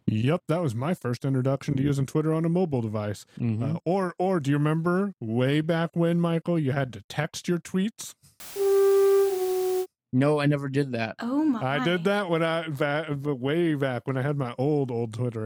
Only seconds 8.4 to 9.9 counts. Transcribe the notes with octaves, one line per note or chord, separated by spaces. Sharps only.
G4
F#4